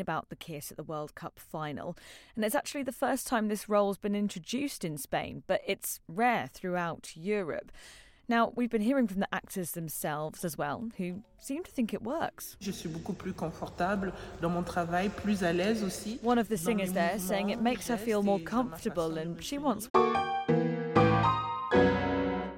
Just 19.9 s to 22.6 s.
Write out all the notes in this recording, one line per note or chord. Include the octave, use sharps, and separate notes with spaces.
A#3 F#4 A4 C#6 D6
G5
E3 A#3 B3
C#2 A2 E3 B4 G5 D6
A#5 C6 D#6
C2 F#2 B3 F#4 B4 G#6